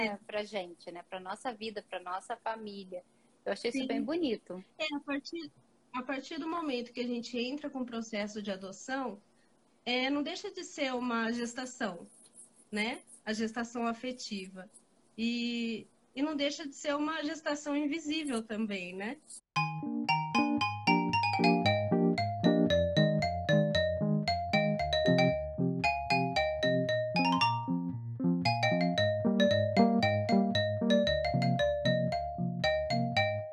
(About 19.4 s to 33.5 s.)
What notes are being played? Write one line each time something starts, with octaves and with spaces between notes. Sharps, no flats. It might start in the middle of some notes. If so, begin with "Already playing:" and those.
D#3 G#5 C6
A#3 D4
D#3 G5 A#5
A#3 D4 G#5 C6
G#2 G#5 C6
F3 A#3 D4 G4 G5 A#5
G#2 A#5
G#5
G5
F3 A#3 D4 G4 F5 G#5
G#2 D#5 G5
F3 A#3 D4 G4
G#2 F5
F3 A#3 D4 G4 D#5
F2 D5
D#3 G#3 D#5
F2 F5
D#3 G#3 D5
F2 D#5
D#3 G#3
F2 F5
D#3 G#3 D#5 G5
D2 F5
D#5
C3 F3 C4 G4 D#5
D#5 G5
D2
C3 F3 C4 G4
D2 F5 G#5
C3 F3 C4 G4 F5 G#5
D2 D#5 G5
C3 F3 C4 G4 D#5
A#2 D#5
F3 C4 G#5
A#5
C6
A#2 A#5 D6
F3 C4
A#2
F3 C4
A#2 F5 G#5
D#5 G5
F3 C4
F5
G#2 D#5
G3 A#3
D5
G#2 D#5
G3 A#3 F5
G#2 D#5 G5
G3 A#3 F5
G#2 D#5
G3 A#3
D5
D2 D#5
F5
C3 F3 A#3
F5
D2 D5
C3 F3 A#3 D#5
D2 F5
C3 F3 A#3
D2 D#5 G5
C3 F3 A#3 F5
G#2 D#5 G5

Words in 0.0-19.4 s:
é. pra gente, né? Pra nossa vida, pra nossa família. Eu achei Sim. isso bem bonito. É, a partir, a partir do momento que a gente entra com o processo de adoção, é, não deixa de ser uma gestação, né? A gestação afetiva. E, e não deixa de ser uma gestação invisível também, né?